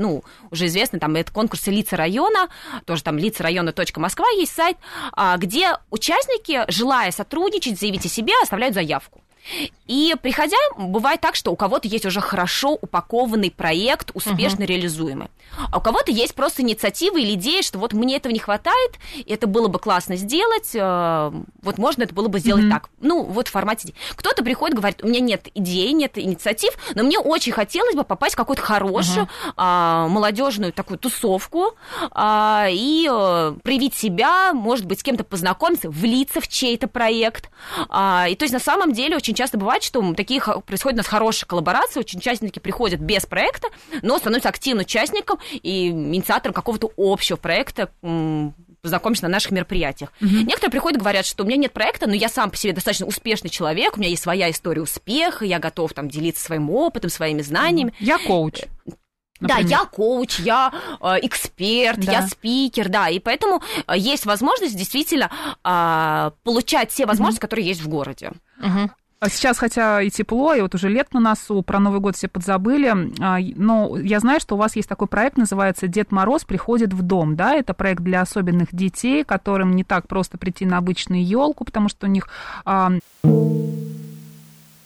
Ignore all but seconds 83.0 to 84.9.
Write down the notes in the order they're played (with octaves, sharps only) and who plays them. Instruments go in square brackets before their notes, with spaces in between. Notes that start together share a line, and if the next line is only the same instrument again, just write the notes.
[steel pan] D#3 A3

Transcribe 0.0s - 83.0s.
ну, уже известно, там, это конкурсы лица района, тоже там лица района Москва есть сайт, где участники, желая сотрудничать, заявить о себе, оставляют заявку. И приходя, бывает так, что у кого-то есть уже хорошо упакованный проект, успешно uh-huh. реализуемый. А у кого-то есть просто инициатива или идея, что вот мне этого не хватает, это было бы классно сделать, э, вот можно это было бы сделать uh-huh. так. Ну, вот в формате. Кто-то приходит, говорит, у меня нет идей, нет инициатив, но мне очень хотелось бы попасть в какую-то хорошую uh-huh. а, молодежную такую тусовку а, и а, проявить себя, может быть, с кем-то познакомиться, влиться в чей-то проект. А, и то есть на самом деле очень часто бывает, что такие происходят у нас хорошие коллаборации, очень участники приходят без проекта, но становятся активным участником и инициатором какого-то общего проекта, познакомишься на наших мероприятиях. Угу. Некоторые приходят и говорят, что у меня нет проекта, но я сам по себе достаточно успешный человек, у меня есть своя история успеха, я готов там делиться своим опытом, своими знаниями. Я коуч. Например. Да, я коуч, я э, эксперт, да. я спикер, да, и поэтому э, есть возможность действительно э, получать все возможности, угу. которые есть в городе. Угу. А сейчас, хотя и тепло, и вот уже лет на носу, про Новый год все подзабыли, а, но я знаю, что у вас есть такой проект, называется «Дед Мороз приходит в дом», да, это проект для особенных детей, которым не так просто прийти на обычную елку, потому что у них а,